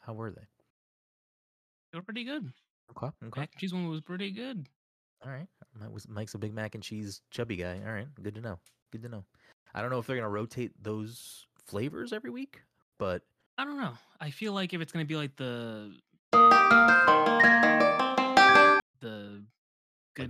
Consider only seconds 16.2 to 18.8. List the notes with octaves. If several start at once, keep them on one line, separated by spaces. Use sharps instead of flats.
A#3 D#6
G4
A#3 F6
C5 G6
D#3 C6
A#3
A#6
A#3 G#6
D#3
D5
C4
C4
G4
G#6
D4 G6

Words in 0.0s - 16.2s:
how were they? They were pretty good. Okay, okay. Mac and cheese one was pretty good. All right. Mike was Mike's a big mac and cheese chubby guy. All right, good to know. Good to know. I don't know if they're gonna rotate those flavors every week, but I don't know. I feel like if it's gonna be like the